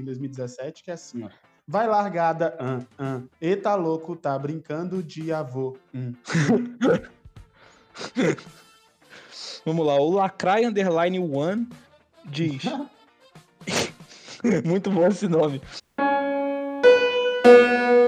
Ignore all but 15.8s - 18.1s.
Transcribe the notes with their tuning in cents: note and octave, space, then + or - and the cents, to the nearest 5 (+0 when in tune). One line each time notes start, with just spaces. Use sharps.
C#4 +15
B4 +0
B3 -25